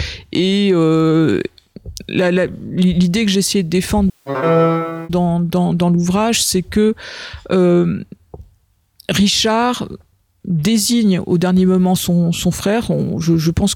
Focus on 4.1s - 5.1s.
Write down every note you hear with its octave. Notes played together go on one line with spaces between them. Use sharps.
C#3
C3
E3